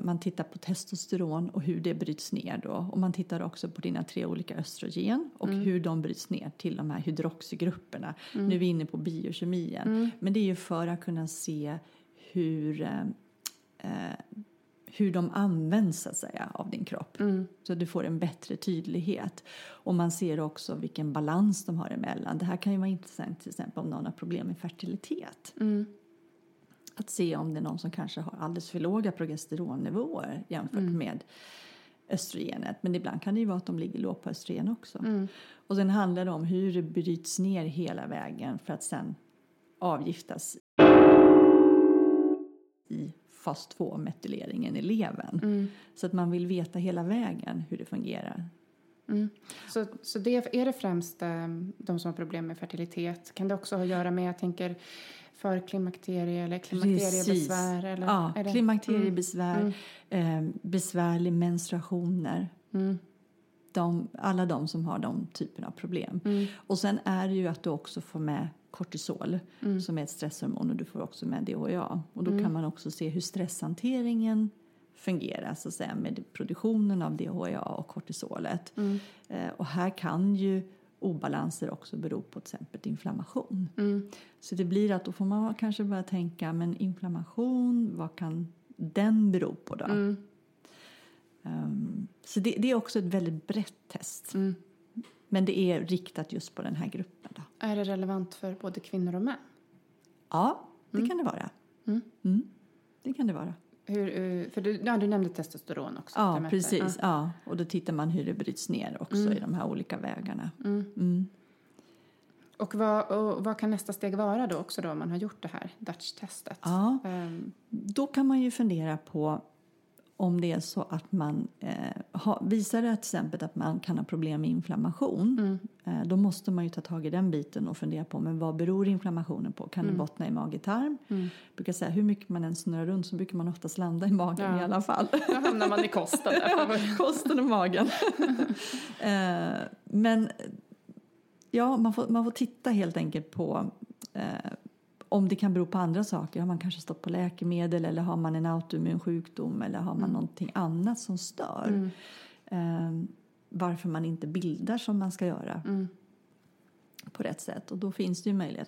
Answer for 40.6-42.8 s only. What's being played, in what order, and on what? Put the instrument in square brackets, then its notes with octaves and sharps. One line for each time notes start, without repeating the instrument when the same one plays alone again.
[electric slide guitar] D4 D#4 F#4 G#4 C5 E5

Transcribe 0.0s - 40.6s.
man tittar på testosteron och hur det bryts ner då. Och man tittar också på dina tre olika östrogen och mm. hur de bryts ner till de här hydroxygrupperna. Mm. Nu är vi inne på biokemien. Mm. Men det är ju för att kunna se hur eh, eh hur de används så att säga, av din kropp. Mm. Så du får en bättre tydlighet. Och man ser också vilken balans de har emellan. Det här kan ju vara intressant till exempel om någon har problem med fertilitet. Mm. Att se om det är någon som kanske har alldeles för låga progesteronnivåer jämfört mm. med östrogenet. Men ibland kan det ju vara att de ligger lågt på östrogen också. Mm. Och sen handlar det om hur det bryts ner hela vägen för att sen avgiftas